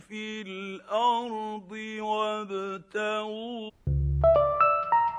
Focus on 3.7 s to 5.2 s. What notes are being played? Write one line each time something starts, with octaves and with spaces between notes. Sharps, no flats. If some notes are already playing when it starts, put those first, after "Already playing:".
C#2
E5
D5
E6
A#5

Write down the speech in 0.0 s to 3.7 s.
في الأرض وابتغوا